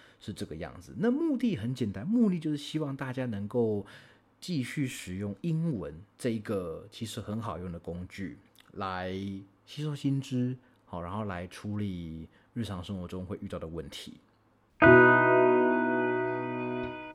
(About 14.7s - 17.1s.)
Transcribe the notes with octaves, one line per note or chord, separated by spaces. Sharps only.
B2 D#4 E4 B4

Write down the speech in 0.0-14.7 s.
是这个样子。那目的很简单，目的就是希望大家能够。继续使用英文这一个其实很好用的工具来吸收新知，好，然后来处理日常生活中会遇到的问题。